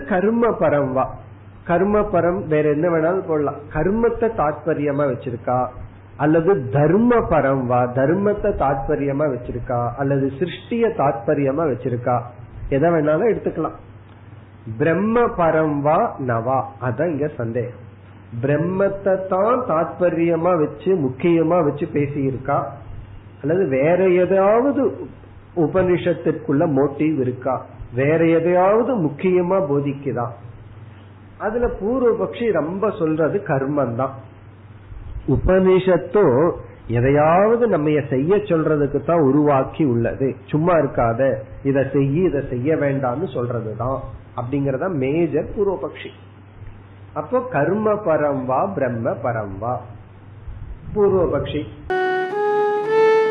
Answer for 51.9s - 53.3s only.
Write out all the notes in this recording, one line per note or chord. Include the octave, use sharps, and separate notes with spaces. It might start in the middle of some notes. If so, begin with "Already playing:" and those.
Already playing: F#4
G#4
A4